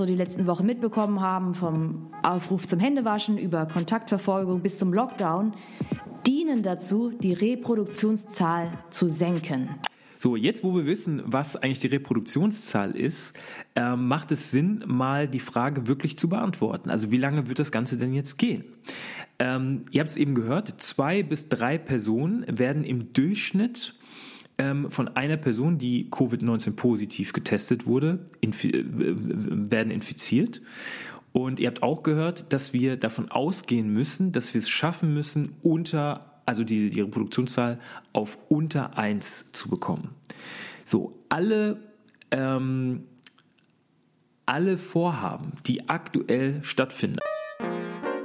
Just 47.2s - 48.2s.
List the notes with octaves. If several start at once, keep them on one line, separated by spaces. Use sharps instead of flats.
D5 D#5
F3 G#3 A#3
C#4 D4 F#4 A#4 C5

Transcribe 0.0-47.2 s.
die letzten Wochen mitbekommen haben, vom Aufruf zum Händewaschen über Kontaktverfolgung bis zum Lockdown, dienen dazu, die Reproduktionszahl zu senken. So, jetzt wo wir wissen, was eigentlich die Reproduktionszahl ist, äh, macht es Sinn, mal die Frage wirklich zu beantworten. Also wie lange wird das Ganze denn jetzt gehen? Ähm, ihr habt es eben gehört, zwei bis drei Personen werden im Durchschnitt ähm, von einer Person, die Covid-19 positiv getestet wurde, infi äh, werden infiziert. Und ihr habt auch gehört, dass wir davon ausgehen müssen, dass wir es schaffen müssen, unter, also die, die Reproduktionszahl auf unter eins zu bekommen. So, alle ähm, alle Vorhaben, die aktuell stattfinden,